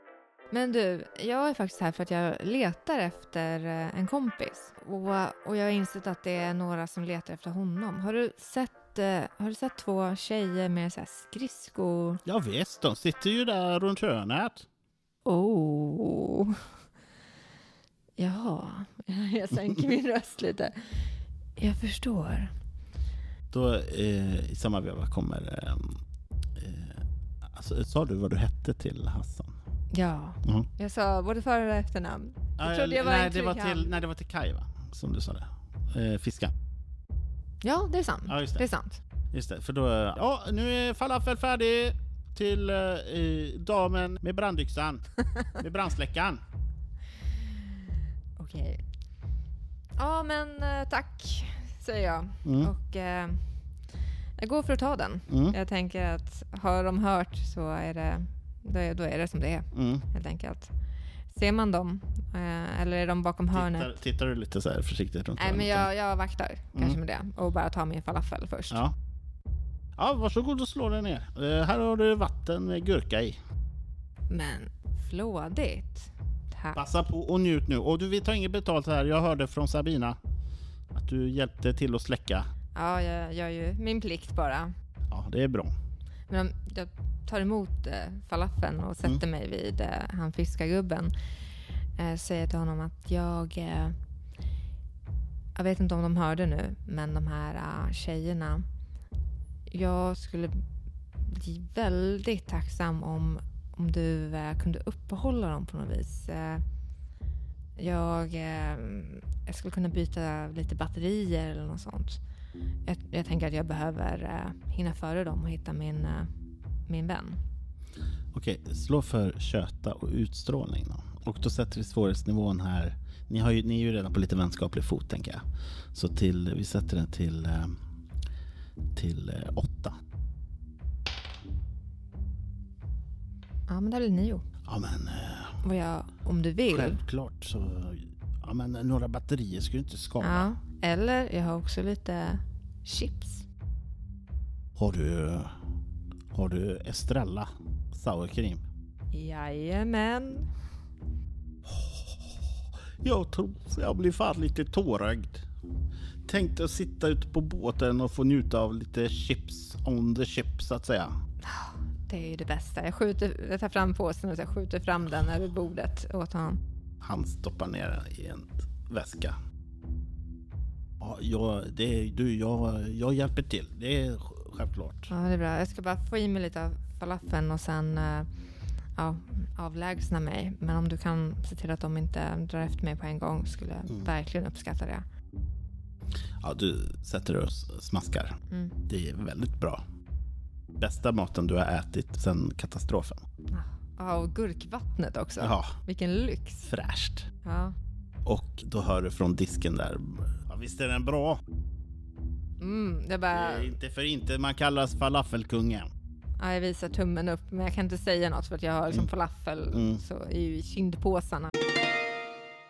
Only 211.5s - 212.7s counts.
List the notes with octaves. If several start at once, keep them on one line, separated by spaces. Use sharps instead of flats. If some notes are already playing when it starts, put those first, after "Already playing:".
A#4
D6
A#5
F5
D#5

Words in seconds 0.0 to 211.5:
Men du, jag är faktiskt här för att jag letar efter eh, en kompis. Och, och jag har insett att det är några som letar efter honom. Har du sett, har du sett två tjejer med så här skridskor? Ja, visst, de sitter ju där runt hörnet. Oh. Jaha, jag sänker min röst lite. Jag förstår. Då eh, i samma veva kommer... Eh, eh, alltså, sa du vad du hette till Hassan? Ja, Mhm. jag sa både för och efternamn. Jag trodde jag var nej, det var till, nej, det var till Kaj va? Som du sa det. Eh, fiska. Ja, det är sant. Ja, just det. det är sant. Just det, för då... Ja, nu är falafel färdig till eh, damen med brandyxan. med brandsläckaren. Okej. Ja, men eh, tack, säger jag. Mm. Och eh, jag går för att ta den. Mm. Jag tänker att har de hört så är det, då är, då är det som det är, Mm. helt enkelt. Ser man dem, eh, eller är de bakom hörnet? Tittar, tittar du lite så här försiktigt runt Nej, men jag, jag vaktar kanske med det och bara tar min falafel först. Ja. Ja, varsågod och slå den ner. Eh, här har du vatten med gurka i. Men flådigt. Tack. Passa på och njut nu. Och du, vi tar inget betalt här. Jag hörde från Sabina att du hjälpte till att släcka. Ja, jag gör ju min plikt bara. Ja, det är bra. Men jag tar emot eh, falafeln och sätter mig vid eh, han fiskargubben. Eh, säger till honom att jag... Jag vet inte om de hörde nu, men de här tjejerna. Jag skulle bli väldigt tacksam om, om du eh, kunde uppehålla dem på något vis. Eh, jag, eh, jag skulle kunna byta lite batterier eller något sånt. Jag, jag tänker att jag behöver hinna före dem och hitta min, min vän. Okej, slå för köta och utstrålning då. Och då sätter vi svårighetsnivån här. Ni, har ju, ni är ju redan på lite vänskaplig fot tänker jag. Så till, vi sätter den till, till åtta. Ja, men det blir nio. Ja men eh, Och jag, om du vill. självklart så... Ja men några batterier skulle inte skada. Ja, eller jag har också lite chips. Har du... Har du Estrella sour cream? Jajamän. Jag tror jag blir fan lite tårögd. Tänkte att sitta ute på båten och få njuta av lite chips on the chip så att säga. Det är ju det bästa. Jag, skjuter, jag tar fram påsen och så jag skjuter fram den över bordet åt honom. Han stoppar ner den i en väska. Ja, jag, det, du, jag, jag hjälper till. Det är självklart. Ja, det är bra. Jag ska bara få i mig lite av falafeln och sen eh, ja, avlägsna mig. Men om du kan se till att de inte drar efter mig på en gång skulle jag verkligen uppskatta det. Ja, du sätter dig och smaskar. Mm. Det är väldigt bra. Bästa maten du har ätit sedan katastrofen. Ja, och gurkvattnet också. Ja, Vilken lyx. fräscht. Ja. Och då hör du från disken där. Ja, visst är den bra? Mm, jag Det bara... är inte för inte man kallas falafelkungen. Ja, jag visar tummen upp, men jag kan inte säga något för att jag har liksom Mm. falafel Mm. så i kindpåsarna.